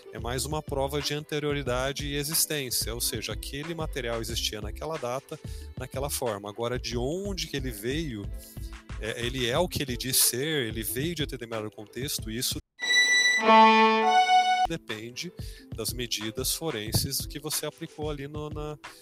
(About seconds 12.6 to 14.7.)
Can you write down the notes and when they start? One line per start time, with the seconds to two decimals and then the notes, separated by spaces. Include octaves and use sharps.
12.82 B6
13.41 A3
14.07 F#5